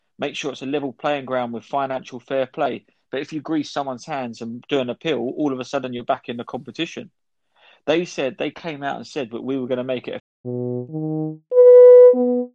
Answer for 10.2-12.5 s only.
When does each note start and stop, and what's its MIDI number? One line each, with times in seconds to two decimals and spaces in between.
10.45 10.80 47
10.89 11.30 51
11.53 12.09 71
12.14 12.41 59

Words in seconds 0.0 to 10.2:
make sure it's a level playing ground with financial fair play. But if you grease someone's hands and do an appeal, all of a sudden you're back in the competition. They said they came out and said, "But we were going to make it a